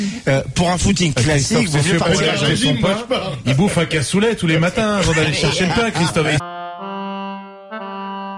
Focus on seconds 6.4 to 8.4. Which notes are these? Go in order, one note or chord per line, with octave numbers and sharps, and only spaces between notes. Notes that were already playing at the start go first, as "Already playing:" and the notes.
Already playing: F3
G3
A3
G3